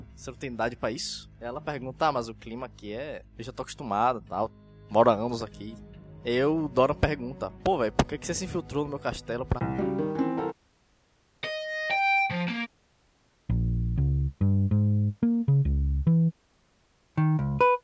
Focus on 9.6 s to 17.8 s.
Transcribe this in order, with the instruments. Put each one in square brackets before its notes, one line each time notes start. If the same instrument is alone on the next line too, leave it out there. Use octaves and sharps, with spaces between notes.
[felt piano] C2
[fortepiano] C#3 F#3 [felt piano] G3
[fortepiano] D#3
[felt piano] E3 C4
[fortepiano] C2 A4 A#4
[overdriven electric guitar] D#5
G5
F3
A#3
[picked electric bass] A#1
C#2
G2
G#2
A#3
C#3
C#2
E3
[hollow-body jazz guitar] D#3
C#2
B4